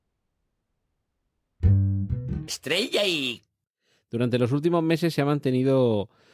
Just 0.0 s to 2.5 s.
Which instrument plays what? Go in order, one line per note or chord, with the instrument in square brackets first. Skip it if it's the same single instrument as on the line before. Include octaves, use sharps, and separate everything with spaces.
[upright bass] G2
B2
D3 D#3